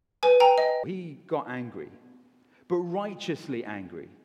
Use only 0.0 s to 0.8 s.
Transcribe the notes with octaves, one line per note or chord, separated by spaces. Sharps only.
B4 G#5
G5 G#5 A#5
D#5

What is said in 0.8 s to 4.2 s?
He got angry, but righteously angry